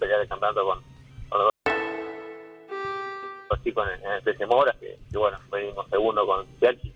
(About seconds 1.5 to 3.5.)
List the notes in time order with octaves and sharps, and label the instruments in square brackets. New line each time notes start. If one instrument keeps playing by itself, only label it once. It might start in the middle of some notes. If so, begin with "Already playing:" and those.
[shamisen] D#3 E3 [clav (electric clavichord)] A4 E5
[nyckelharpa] G4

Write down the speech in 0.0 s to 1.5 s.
pelear el campeonato con, los